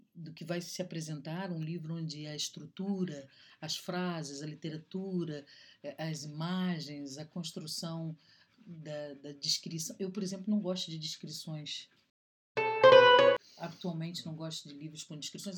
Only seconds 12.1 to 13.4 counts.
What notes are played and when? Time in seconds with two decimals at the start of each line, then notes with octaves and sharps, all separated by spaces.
12.57 A4
12.83 C5
12.92 B4
13.19 C#5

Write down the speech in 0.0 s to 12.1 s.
do que vai se apresentar um livro onde a estrutura as frases a literatura eh, as imagens a construção da, da descrição. Eu por exemplo não gosto de descrições.